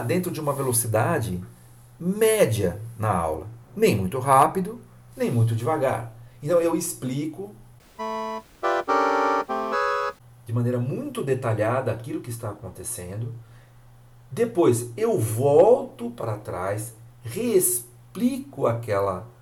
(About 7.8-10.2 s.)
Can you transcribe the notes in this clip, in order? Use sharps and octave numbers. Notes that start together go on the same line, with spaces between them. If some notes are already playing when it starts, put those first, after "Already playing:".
A3 B5
F4 G4 B4 D5 E5
C#4 D4 G4 A4 A#4
A3 C4 G4
G#4 B4 C#5 G#5 E6